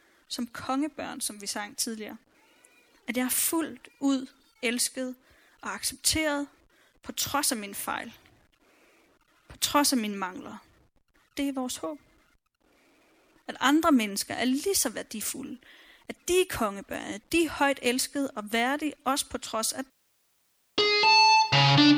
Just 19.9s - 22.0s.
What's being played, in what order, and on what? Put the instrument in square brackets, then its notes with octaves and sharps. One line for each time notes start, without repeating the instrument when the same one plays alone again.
[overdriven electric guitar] G#4
A5
C#3
D4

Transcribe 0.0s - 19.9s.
som kongebørn, som vi sang tidligere. At jeg er fuldt ud elsket og accepteret på trods af min fejl. På trods af mine mangler. Det er vores håb. At andre mennesker er lige så værdifulde. At de er kongebørn, at de er højt elskede og værdige, også på trods af